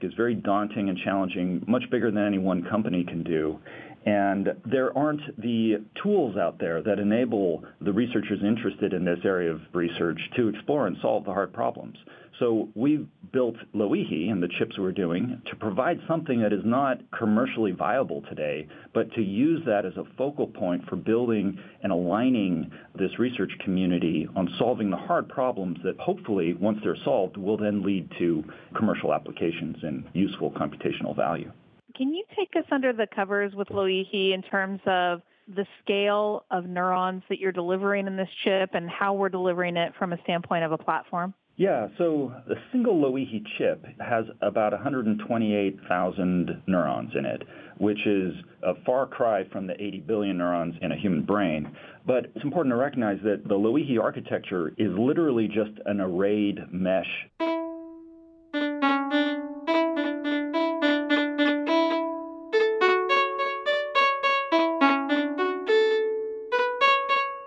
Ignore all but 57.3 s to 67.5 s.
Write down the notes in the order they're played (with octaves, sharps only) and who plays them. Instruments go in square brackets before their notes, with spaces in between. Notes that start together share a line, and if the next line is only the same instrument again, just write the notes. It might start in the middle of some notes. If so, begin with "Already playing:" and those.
[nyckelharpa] E4
D4
C#4
D4
E4
D4
D4
E4
D4
D4
D4
E4
A4
F#4
C#5
C#5
D5
C#5
C#5
E4
C#4
D4
F#4
A4
B4
C#5
C#5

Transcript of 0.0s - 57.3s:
It's very daunting and challenging, much bigger than any one company can do. And there aren't the tools out there that enable the researchers interested in this area of research to explore and solve the hard problems. So we built Loihi and the chips we're doing to provide something that is not commercially viable today, but to use that as a focal point for building and aligning this research community on solving the hard problems that hopefully, once they're solved, will then lead to commercial applications and useful computational value. Can you take us under the covers with Loihi in terms of the scale of neurons that you're delivering in this chip and how we're delivering it from a standpoint of a platform? Yeah, so the single Loihi chip has about 128,000 neurons in it, which is a far cry from the 80 billion neurons in a human brain. But it's important to recognize that the Loihi architecture is literally just an arrayed mesh